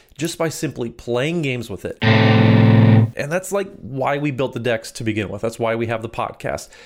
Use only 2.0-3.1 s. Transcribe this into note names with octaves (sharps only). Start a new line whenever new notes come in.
A2 C3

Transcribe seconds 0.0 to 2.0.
just by simply playing games with it.